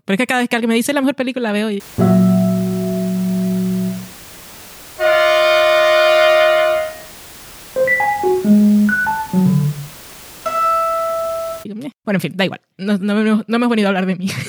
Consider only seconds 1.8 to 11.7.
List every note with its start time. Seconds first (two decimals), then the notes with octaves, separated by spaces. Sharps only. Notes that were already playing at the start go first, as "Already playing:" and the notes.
1.98 A#2 F#3 F#4 E5
4.99 F4 D5 D#5 F#5
7.76 C5
7.88 B6
8.00 G#5
8.24 F#4
8.45 G#3
8.89 F#6
9.07 A5
9.33 F#3
9.46 D3
10.46 E5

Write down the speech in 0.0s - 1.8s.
Pero es que cada vez que alguien me dice la mejor película la veo y